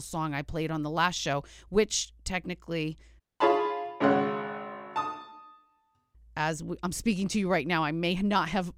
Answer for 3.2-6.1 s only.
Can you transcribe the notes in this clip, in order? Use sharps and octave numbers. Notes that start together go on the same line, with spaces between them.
F4 G#4 C#5 A5 B5
G#1 C#3 G#3 C#4 F#5
A5 D#6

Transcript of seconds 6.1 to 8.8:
as we, I'm speaking to you right now, I may not have